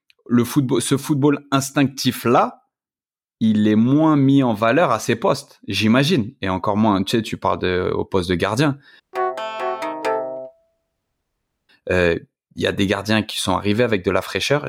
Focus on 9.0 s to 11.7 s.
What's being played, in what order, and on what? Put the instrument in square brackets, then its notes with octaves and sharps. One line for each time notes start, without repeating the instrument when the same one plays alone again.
[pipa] C3 [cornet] F#4
[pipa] A3
[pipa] C3 [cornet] F#4
[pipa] D#3
[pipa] C3 [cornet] A4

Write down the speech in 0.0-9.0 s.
le football, ce football instinctif là, il est moins mis en valeur à ses postes, j'imagine. Et encore moins, tu sais, tu parles de, au poste de gardien.